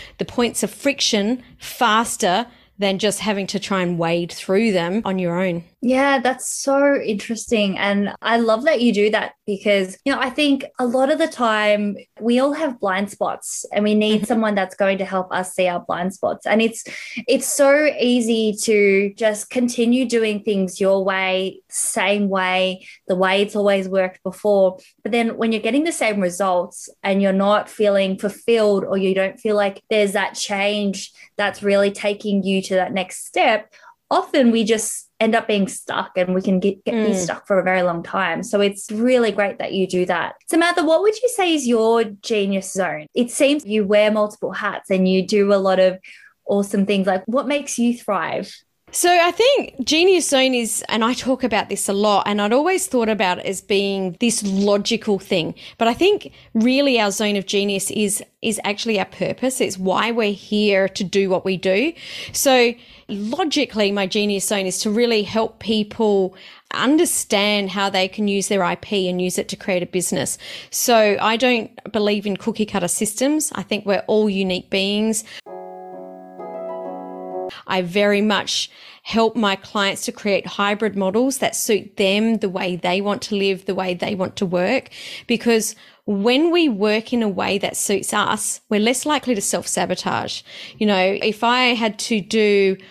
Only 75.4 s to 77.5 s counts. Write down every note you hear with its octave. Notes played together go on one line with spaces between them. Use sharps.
F#3 E4 G#4
F#3 C#4 E4
F#3 B3 E4 G#4
E5
B5
F#3 C#4 E4
F#3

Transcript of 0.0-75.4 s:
the points of friction faster than just having to try and wade through them on your own. Yeah, that's so interesting. And I love that you do that because, you know, I think a lot of the time we all have blind spots and we need mm-hmm. someone that's going to help us see our blind spots. And it's it's so easy to just continue doing things your way, same way, the way it's always worked before. But then when you're getting the same results and you're not feeling fulfilled or you don't feel like there's that change that's really taking you to that next step, often we just end up being stuck and we can get, get mm. be stuck for a very long time. So it's really great that you do that. Samantha, what would you say is your genius zone? It seems you wear multiple hats and you do a lot of awesome things. Like what makes you thrive? So I think genius zone is, and I talk about this a lot, and I'd always thought about it as being this logical thing. But I think really our zone of genius is is actually our purpose. It's why we're here to do what we do. So logically, my genius zone is to really help people understand how they can use their IP and use it to create a business. So I don't believe in cookie cutter systems. I think we're all unique beings.